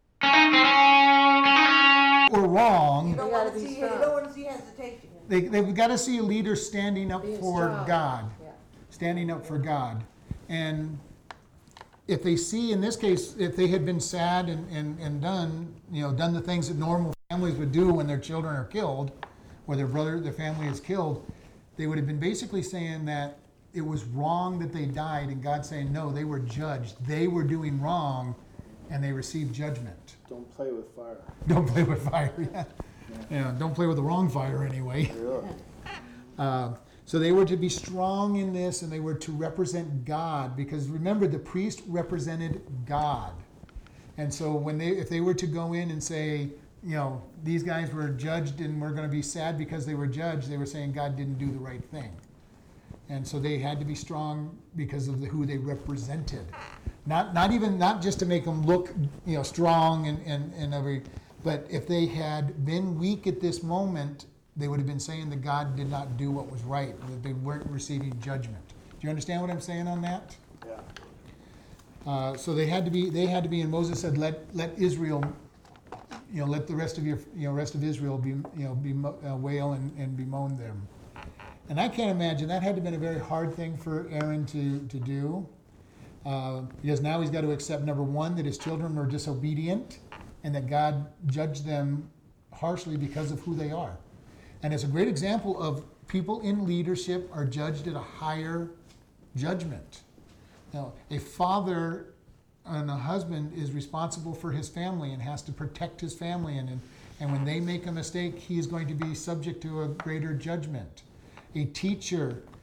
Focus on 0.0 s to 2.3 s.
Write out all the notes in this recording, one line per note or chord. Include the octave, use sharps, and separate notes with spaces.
C#4
D#4
C4
C#4
C#4
D#4
C#4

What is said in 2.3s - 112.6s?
or wrong, You don't gotta want to be see. You strong. don't want to see hesitation. they, they've got to see a leader standing up Being for strong. God. Yeah. standing up for God. And if they see, in this case, if they had been sad and, and, and done, you know, done the things that normal families would do when their children are killed, or their brother, their family is killed, they would have been basically saying that it was wrong that they died, and God saying, no, they were judged. They were doing wrong, and they received judgment. Don't play with fire. Don't play with fire. Yeah. yeah don't play with the wrong fire anyway. Really? Uh, so they were to be strong in this and they were to represent God because remember the priest represented God. And so when they if they were to go in and say, you know, these guys were judged and we're going to be sad because they were judged, they were saying God didn't do the right thing. And so they had to be strong because of the, who they represented. Not not even not just to make them look, you know, strong and, and, and every but if they had been weak at this moment, they would have been saying that God did not do what was right, that they weren't receiving judgment. Do you understand what I'm saying on that? Yeah. Uh, so they had to be, they had to be, and Moses said, let, let Israel, you know, let the rest of your, you know, rest of Israel be, you know, be, uh, wail and, and bemoan them. And I can't imagine, that had to have been a very hard thing for Aaron to, to do. Uh, because now he's got to accept, number one, that his children were disobedient and that God judged them harshly because of who they are. And it's a great example of people in leadership are judged at a higher judgment. Now, a father and a husband is responsible for his family and has to protect his family. And, and, and when they make a mistake, he is going to be subject to a greater judgment. A teacher,